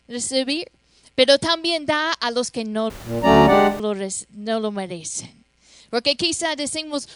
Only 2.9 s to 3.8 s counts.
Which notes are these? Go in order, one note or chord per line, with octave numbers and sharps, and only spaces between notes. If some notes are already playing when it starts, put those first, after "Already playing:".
A#2
D2 F#3 A3 C#4 D5 A#5
G#3 D4 G4 D5 F#5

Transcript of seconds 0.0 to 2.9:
recibir, pero también da a los que no